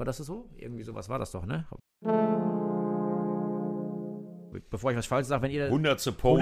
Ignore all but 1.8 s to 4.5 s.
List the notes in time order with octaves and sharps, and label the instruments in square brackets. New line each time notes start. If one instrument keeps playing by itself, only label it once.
[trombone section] D3 F3 G#3 A3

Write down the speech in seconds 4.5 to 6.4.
Bevor ich was falsch sage, wenn ihr... 100. Pole.